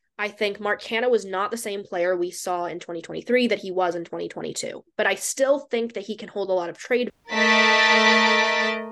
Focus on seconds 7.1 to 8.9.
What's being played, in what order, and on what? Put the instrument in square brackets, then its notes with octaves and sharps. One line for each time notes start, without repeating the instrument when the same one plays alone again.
[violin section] A3 A#4 D#5 A6 B6 D7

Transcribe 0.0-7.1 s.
I think Mark Canha was not the same player we saw in 2023 that he was in 2022, but I still think that he can hold a lot of trade